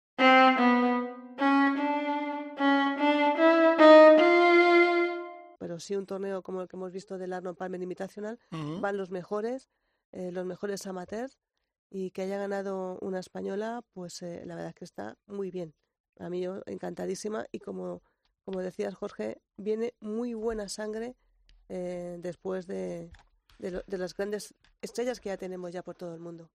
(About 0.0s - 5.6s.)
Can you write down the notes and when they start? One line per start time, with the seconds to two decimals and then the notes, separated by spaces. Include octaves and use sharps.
0.19 C4
0.59 B3
1.39 C#4
1.78 D4
2.59 C#4
2.99 D4
3.38 E4
3.79 D#4
4.19 F4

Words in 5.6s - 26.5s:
pero sí un torneo como el que hemos visto del Arnold Palmer Invitational, van los mejores, eh, los mejores amateurs, y que haya ganado una española, pues eh, la verdad es que está muy bien. A mí yo encantadísima y como, como decías Jorge, viene muy buena sangre eh, después de, de, lo- de las grandes estrellas que ya tenemos ya por todo el mundo.